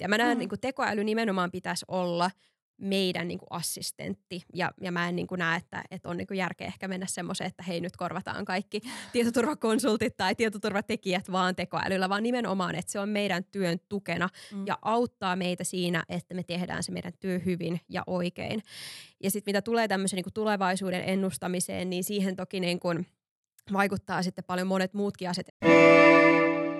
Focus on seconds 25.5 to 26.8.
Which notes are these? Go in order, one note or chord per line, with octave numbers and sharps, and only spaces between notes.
E3 D4